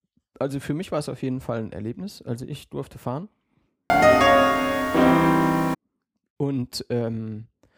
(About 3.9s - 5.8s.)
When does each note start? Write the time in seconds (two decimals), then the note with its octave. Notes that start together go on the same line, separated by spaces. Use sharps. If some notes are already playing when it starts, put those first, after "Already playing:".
Already playing: D3 F3 A3 C#4 F5 F#5
4.02 D#5
4.21 C#5
4.94 E3 G3 C4 D#4